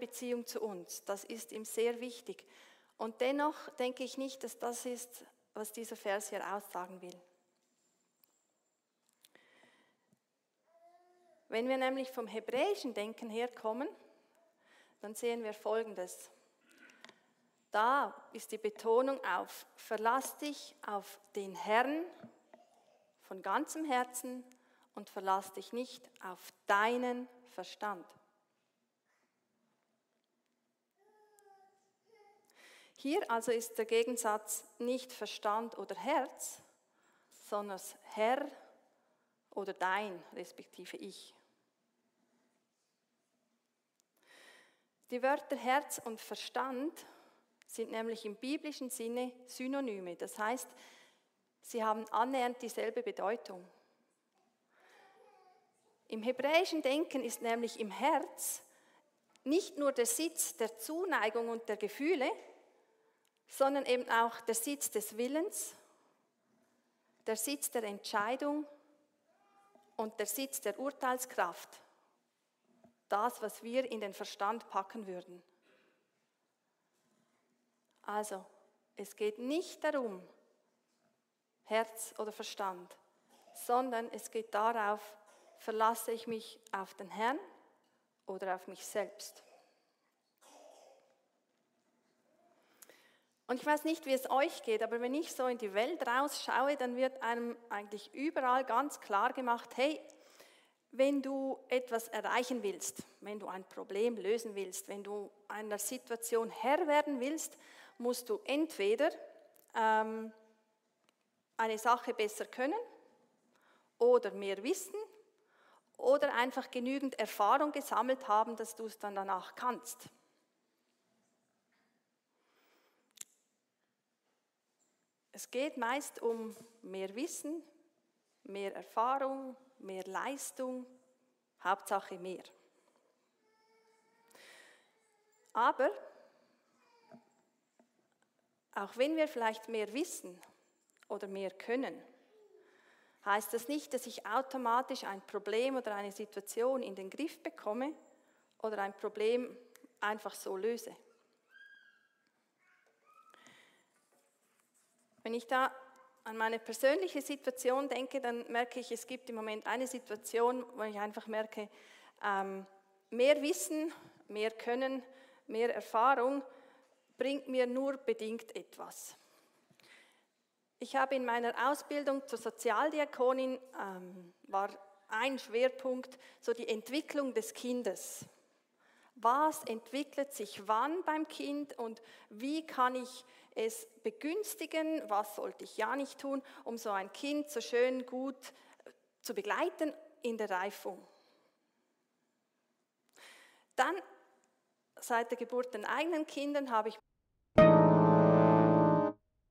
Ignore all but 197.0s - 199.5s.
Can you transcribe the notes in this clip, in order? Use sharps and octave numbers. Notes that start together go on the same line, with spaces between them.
A2 E3 G#3 A3 D4 D#4 D#5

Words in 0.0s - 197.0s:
Beziehung zu uns. Das ist ihm sehr wichtig. Und dennoch denke ich nicht, dass das ist, was dieser Vers hier aussagen will. Wenn wir nämlich vom hebräischen Denken herkommen, dann sehen wir Folgendes. Da ist die Betonung auf, verlass dich auf den Herrn von ganzem Herzen und verlass dich nicht auf deinen Verstand. Hier also ist der Gegensatz nicht Verstand oder Herz, sondern Herr oder dein, respektive ich. Die Wörter Herz und Verstand sind nämlich im biblischen Sinne Synonyme. Das heißt, sie haben annähernd dieselbe Bedeutung. Im hebräischen Denken ist nämlich im Herz nicht nur der Sitz der Zuneigung und der Gefühle, sondern eben auch der Sitz des Willens, der Sitz der Entscheidung und der Sitz der Urteilskraft das, was wir in den Verstand packen würden. Also, es geht nicht darum, Herz oder Verstand, sondern es geht darauf, verlasse ich mich auf den Herrn oder auf mich selbst. Und ich weiß nicht, wie es euch geht, aber wenn ich so in die Welt rausschaue, dann wird einem eigentlich überall ganz klar gemacht, hey, wenn du etwas erreichen willst, wenn du ein Problem lösen willst, wenn du einer Situation Herr werden willst, musst du entweder ähm, eine Sache besser können oder mehr wissen oder einfach genügend Erfahrung gesammelt haben, dass du es dann danach kannst. Es geht meist um mehr Wissen, mehr Erfahrung, mehr Leistung, Hauptsache mehr. Aber auch wenn wir vielleicht mehr wissen oder mehr können, heißt das nicht, dass ich automatisch ein Problem oder eine Situation in den Griff bekomme oder ein Problem einfach so löse. Wenn ich da an meine persönliche Situation denke, dann merke ich, es gibt im Moment eine Situation, wo ich einfach merke, ähm, mehr Wissen, mehr Können, mehr Erfahrung bringt mir nur bedingt etwas. Ich habe in meiner Ausbildung zur Sozialdiakonin, ähm, war ein Schwerpunkt so die Entwicklung des Kindes. Was entwickelt sich wann beim Kind und wie kann ich es begünstigen? Was sollte ich ja nicht tun, um so ein Kind so schön gut zu begleiten in der Reifung? Dann seit der Geburt den eigenen Kindern habe ich